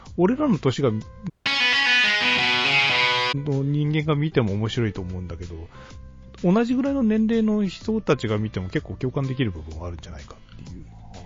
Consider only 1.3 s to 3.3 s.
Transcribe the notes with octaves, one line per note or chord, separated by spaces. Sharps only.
C#4
B3
C#4
B3
G#3
B2
B2
C#3
B2